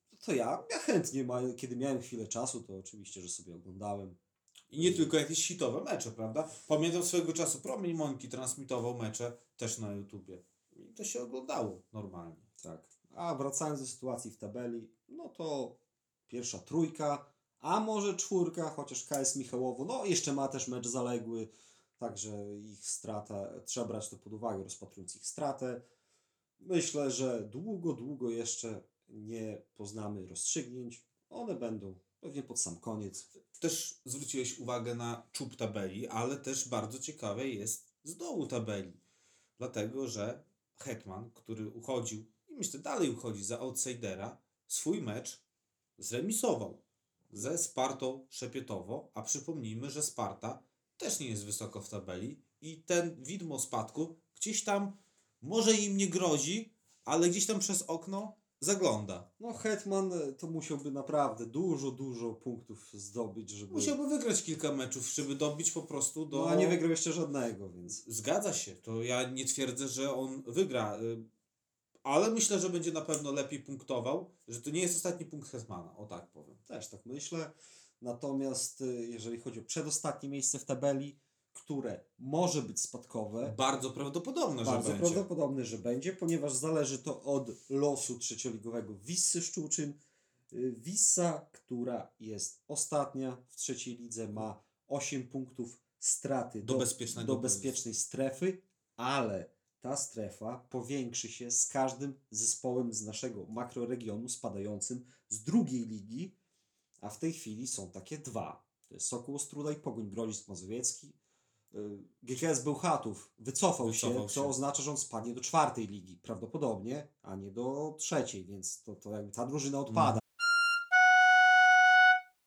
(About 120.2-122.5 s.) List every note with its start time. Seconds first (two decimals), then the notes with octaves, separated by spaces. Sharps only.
120.40 F6
120.92 F#5